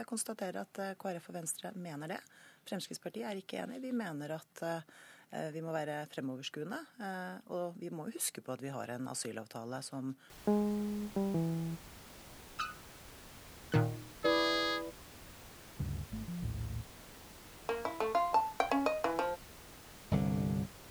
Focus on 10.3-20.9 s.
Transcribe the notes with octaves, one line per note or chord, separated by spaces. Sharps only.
G#3
G3
E3
D#6 E6 F#6
A#2 D#3 F#6
E4 G#4 B4 D5
D2 G2 C#3
G#1 A3
F3
A#1 D#2 A2
A#3
E4
A3
F4
A5
G5
C#4
D#5
E3
F3
G1 C2 D3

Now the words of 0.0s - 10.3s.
Jeg konstaterer at KrF og Venstre mener det. Fremskrittspartiet er ikke enig. Vi mener at vi må være fremoverskuende. Og vi må huske på at vi har en asylavtale som